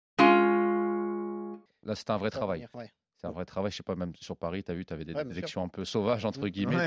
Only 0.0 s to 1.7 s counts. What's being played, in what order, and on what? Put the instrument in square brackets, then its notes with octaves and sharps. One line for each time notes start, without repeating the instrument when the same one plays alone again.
[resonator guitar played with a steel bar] G#3 C#4 F4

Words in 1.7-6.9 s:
Là, c'était un vrai travail. venir, ouais. C'est un vrai travail. Je sais pas, même sur Paris, tu as vu, tu avais des Ouais, sûr. élections un peu sauvages, entre Mm. guillemets, Ouais.